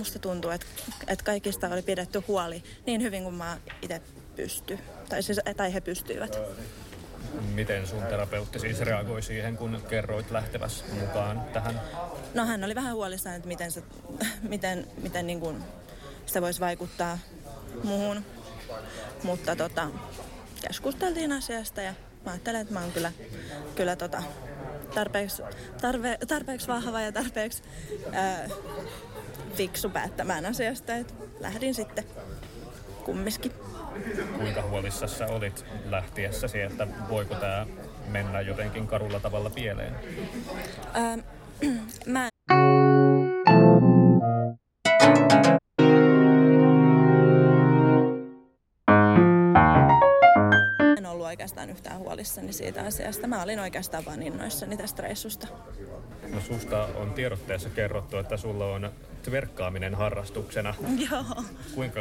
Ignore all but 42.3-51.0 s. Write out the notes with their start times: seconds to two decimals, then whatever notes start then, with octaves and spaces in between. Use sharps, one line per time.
42.50 C#3 F#4
43.47 B1 E3 F3 A3 A5
43.81 F3 G#3 C4
44.21 A#2 D#5 F5
44.85 E5 F#5 B5
45.00 A#2 D3 C#4 A4 B4 D#5
45.15 E5
45.30 C#3 G#3 C#4
45.43 C#3 E3 G#3 C4
45.78 C3 D#3 C4 F#4 A#4
48.88 G#2
49.16 F3
49.55 D#2
49.75 C#2
49.89 A#5
50.02 C#5
50.22 F5
50.35 G#2
50.52 G6
50.79 D4